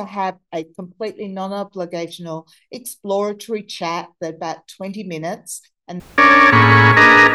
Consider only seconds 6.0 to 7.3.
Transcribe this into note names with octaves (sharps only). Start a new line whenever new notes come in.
C#4 D4 A#4 C#5 D5
A2 A#3 C#4 G#4 B5 C#6
D4 G#4 A#4 B4 D#5 A#5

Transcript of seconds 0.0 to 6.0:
have a completely non obligational exploratory chat about 20 minutes. And